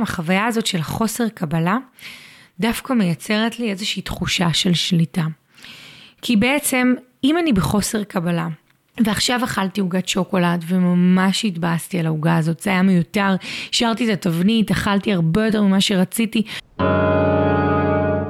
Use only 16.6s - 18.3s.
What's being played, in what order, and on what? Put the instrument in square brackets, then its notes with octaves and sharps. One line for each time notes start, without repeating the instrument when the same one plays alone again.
[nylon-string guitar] F#2 [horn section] D3 G#3